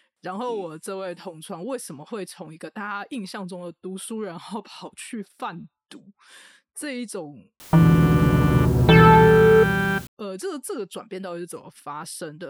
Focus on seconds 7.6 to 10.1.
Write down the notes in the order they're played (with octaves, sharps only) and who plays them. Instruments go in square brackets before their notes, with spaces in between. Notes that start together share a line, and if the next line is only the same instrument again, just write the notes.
[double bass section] F1 C#2 B2 [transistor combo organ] D3 [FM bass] E3
[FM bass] E3 [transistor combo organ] G3 [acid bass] A4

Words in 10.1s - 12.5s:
呃，这个这个转变到底是怎么发生的？